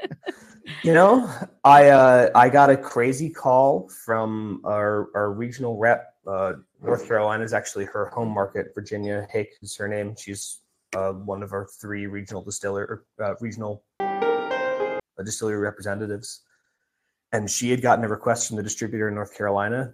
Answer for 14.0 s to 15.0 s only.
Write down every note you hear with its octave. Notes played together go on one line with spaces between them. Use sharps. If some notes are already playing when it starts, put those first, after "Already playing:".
Already playing: G3 G4
A#4
C5
G#4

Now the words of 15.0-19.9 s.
uh, distillery representatives, and she had gotten a request from the distributor in North Carolina.